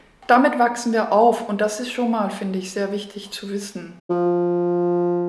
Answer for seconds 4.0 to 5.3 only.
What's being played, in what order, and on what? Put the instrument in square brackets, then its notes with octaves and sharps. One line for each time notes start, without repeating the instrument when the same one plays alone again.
[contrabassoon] F3